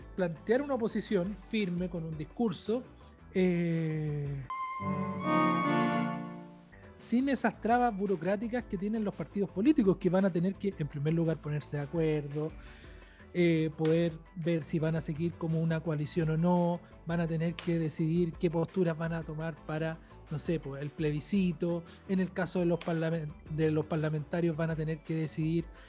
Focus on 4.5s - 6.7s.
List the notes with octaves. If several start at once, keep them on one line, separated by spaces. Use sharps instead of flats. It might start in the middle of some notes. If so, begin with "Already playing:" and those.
Already playing: C6
G2 D3 F#3
C#3 F3 A#3 D#4 C#6
D3 F3 A#3 D4 F4